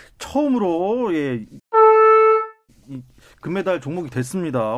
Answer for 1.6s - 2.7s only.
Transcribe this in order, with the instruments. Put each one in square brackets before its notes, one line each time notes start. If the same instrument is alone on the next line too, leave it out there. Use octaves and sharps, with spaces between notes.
[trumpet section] A4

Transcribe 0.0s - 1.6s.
처음으로 예,